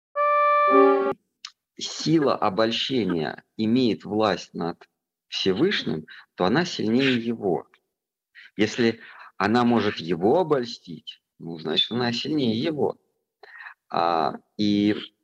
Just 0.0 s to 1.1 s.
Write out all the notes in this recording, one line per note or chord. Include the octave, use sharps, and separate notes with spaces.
D5
C#4 G4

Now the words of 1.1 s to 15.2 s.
сила обольщения имеет власть над Всевышним, то она сильнее его. Если она может его обольстить, ну, значит, она сильнее его. А, и